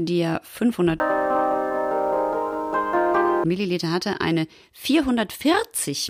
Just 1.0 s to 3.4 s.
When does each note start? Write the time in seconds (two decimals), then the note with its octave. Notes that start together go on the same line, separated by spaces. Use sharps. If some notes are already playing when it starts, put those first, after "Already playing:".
Already playing: C4 D#4 D5
1.09 G3
1.30 C4 D#4
1.51 G3
1.71 C4 D#4
1.91 G3 A#4
2.12 C4 D#4 G#4
2.32 G#3 A#4
2.52 D#4
2.73 G#3 C5
2.93 D#4 F4
3.14 G#3 G4